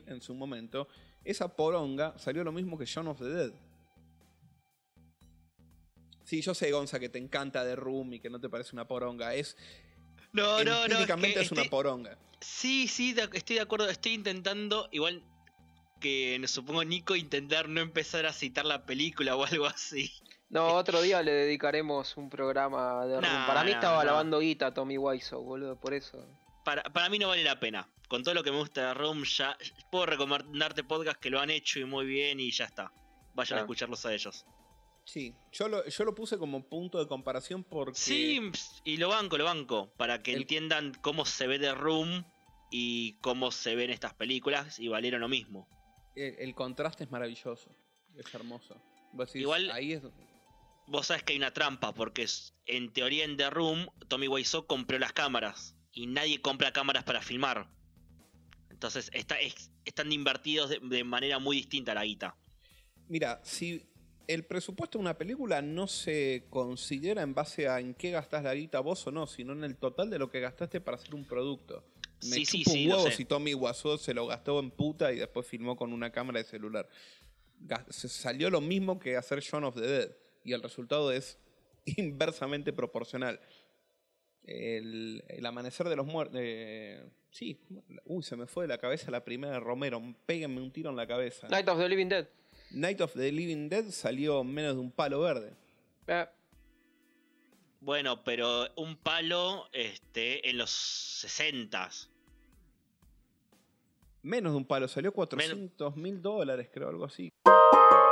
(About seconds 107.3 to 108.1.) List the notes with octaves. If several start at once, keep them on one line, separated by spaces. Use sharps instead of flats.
A#4 C5 D#5
G#4 A4 C5 D#5
C#5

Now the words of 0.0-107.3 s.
en su momento, esa poronga salió lo mismo que Shaun of the Dead. Sí, yo sé, Gonza, que te encanta The Room y que no te parece una poronga. Es, No, no, no. empíricamente que es una estoy- poronga. Sí, sí, estoy de acuerdo. Estoy intentando, igual que supongo Nico, intentar no empezar a citar la película o algo así. No, otro día le dedicaremos un programa de Nah, Room. Para mí nah, estaba no. lavando guita Tommy Wiseau, boludo, por eso. Para, para mí no vale la pena. Con todo lo que me gusta de Room, ya puedo recomendarte podcasts que lo han hecho y muy bien y ya está. Vayan a Ah. escucharlos a ellos. Sí, yo lo, yo lo puse como punto de comparación porque... Sí, y lo banco, lo banco. Para que El- entiendan cómo se ve de Room y cómo se ven estas películas y valieron lo mismo. El, el contraste es maravilloso. Es hermoso. Vos decís, Igual- Ahí es... Vos sabés que hay una trampa, porque en teoría en The Room, Tommy Wiseau compró las cámaras. Y nadie compra cámaras para filmar. Entonces está, es- están invertidos de, de manera muy distinta la guita. Mira, si el presupuesto de una película no se considera en base a en qué gastás la guita vos o no, sino en el total de lo que gastaste para hacer un producto. Me Sí, huevo si Tommy Wiseau se lo gastó en puta y después filmó con una cámara de celular. Salió lo mismo que hacer Shaun of the Dead y el resultado es inversamente proporcional. El, el amanecer de los muertos. sí, uy, se me fue de la cabeza la primera de Romero. Péguenme un tiro en la cabeza. Night of the Living Dead. Night of the Living Dead salió menos de un palo verde. Eh, Bueno, pero un palo este, en los 60 Menos de un palo, salió 400 mil dólares, creo, algo así.